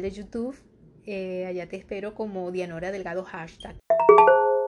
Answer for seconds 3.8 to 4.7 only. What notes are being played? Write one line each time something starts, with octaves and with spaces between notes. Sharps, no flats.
E5
A#5
G#4
A5
C5